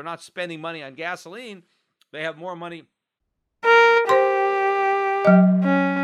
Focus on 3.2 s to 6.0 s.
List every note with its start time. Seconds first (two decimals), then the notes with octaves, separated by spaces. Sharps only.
3.65 A#4
4.09 G4 C5 C6
5.25 F#3 D#5
5.64 C#4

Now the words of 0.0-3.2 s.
not spending money on gasoline, they have more money